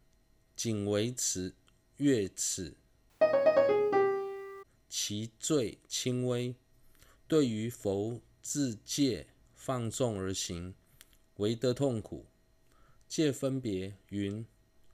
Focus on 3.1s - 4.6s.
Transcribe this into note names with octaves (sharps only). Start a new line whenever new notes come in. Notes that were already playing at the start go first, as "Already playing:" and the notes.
D#5
C#5
D#5
C#5
G#4
G4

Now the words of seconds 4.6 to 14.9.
其罪轻微，对于佛自戒放纵而行，唯得痛苦。戒分别云：